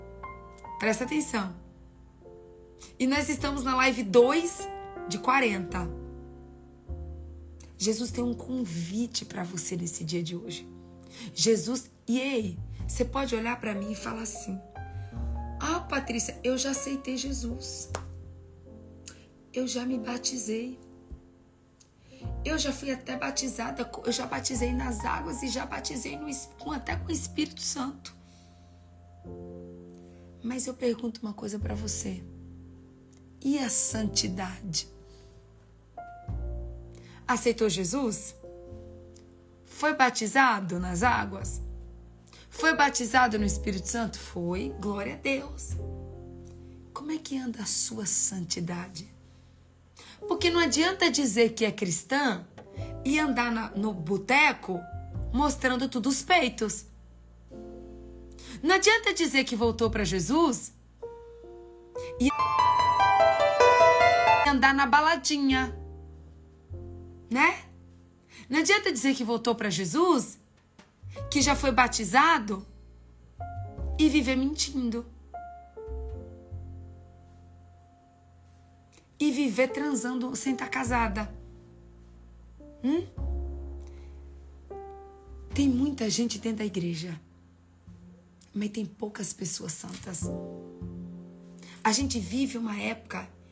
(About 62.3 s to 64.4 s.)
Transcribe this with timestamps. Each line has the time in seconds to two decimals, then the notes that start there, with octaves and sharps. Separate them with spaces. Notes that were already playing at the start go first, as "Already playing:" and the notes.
Already playing: A5 D6
62.39 C6
62.59 B5
62.79 B5
63.00 G5
63.20 E5
63.40 D5
63.60 B4
63.80 E5
64.00 F5
64.27 A5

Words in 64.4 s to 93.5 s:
andar na baladinha, né? Não adianta dizer que voltou para Jesus, que já foi batizado e viver mentindo. E viver transando sem estar casada. Hum? Tem muita gente dentro da igreja, mas tem poucas pessoas santas. A gente vive uma época